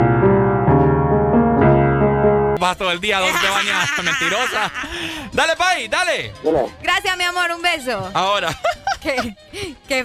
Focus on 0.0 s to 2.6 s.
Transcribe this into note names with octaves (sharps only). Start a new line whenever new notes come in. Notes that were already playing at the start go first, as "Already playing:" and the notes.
Already playing: C2 A#2 G#3
G3
D#2 C#3
G#3
A#3
C#2 C#3
G#3
G#3